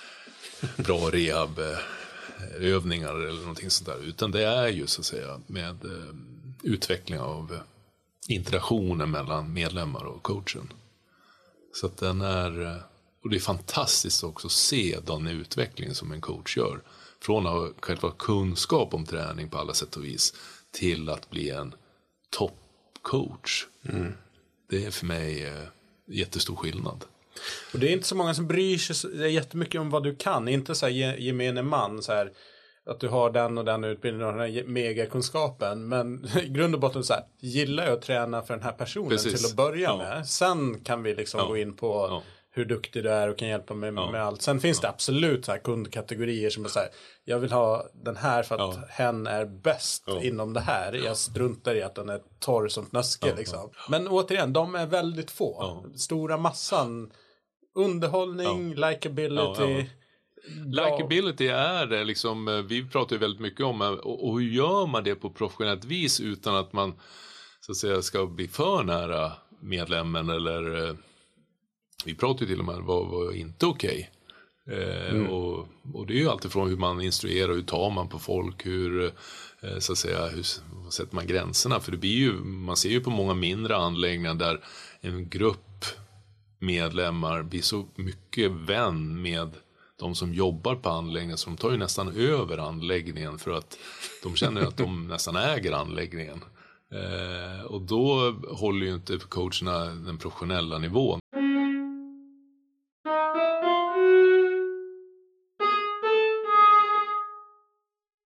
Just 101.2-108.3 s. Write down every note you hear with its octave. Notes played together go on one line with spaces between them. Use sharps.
C#4
D#4
E4
F4
F#4
G#4
A4
G#4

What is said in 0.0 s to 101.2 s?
bra rehabövningar eller någonting sånt där. Utan det är ju så att säga med eh, utveckling av interaktionen mellan medlemmar och coachen. Så att den är, eh, och det är fantastiskt också att se den utveckling som en coach gör. Från att ha själva kunskap om träning på alla sätt och vis till att bli en toppcoach. Mm. Det är för mig eh, jättestor skillnad. Och det är inte så många som bryr sig jättemycket om vad du kan. Inte så här gemene man. Så här, att du har den och den utbildningen och den här megakunskapen. Men i grund och botten så här, gillar jag att träna för den här personen Precis. till att börja ja. med. Sen kan vi liksom ja. gå in på ja hur duktig du är och kan hjälpa mig ja. med allt. Sen finns ja. det absolut så här kundkategorier som är så här, jag vill ha den här för att ja. hen är bäst inom det här. Jag struntar i att den är torr som fnöske liksom. Men återigen, de är väldigt få. Stora massan, underhållning, likability. Likeability är det, liksom, eh, vi pratar ju väldigt mycket om, eh, och, och hur gör man det på professionellt vis utan att man så att säga ska bli för nära medlemmen eller eh, vi pratar ju till och med om vad var inte okej. Okay. Eh, mm. och, och, det är ju alltifrån hur man instruerar, hur tar man på folk, hur, eh, så att säga, hur sätter man gränserna? För det blir ju, man ser ju på många mindre anläggningar där en grupp medlemmar blir så mycket vän med de som jobbar på anläggningen, så de tar ju nästan över anläggningen för att de känner att de nästan äger anläggningen. Eh, och då håller ju inte coacherna den professionella nivån.